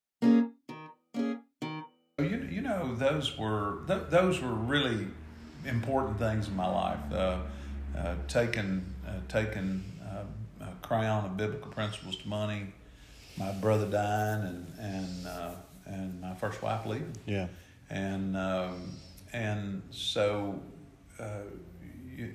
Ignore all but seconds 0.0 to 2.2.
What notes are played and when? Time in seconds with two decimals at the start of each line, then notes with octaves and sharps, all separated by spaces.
0.22 A#3 C#4 G#4
0.69 D#3
1.14 A#3 C#4 G#4
1.62 D#3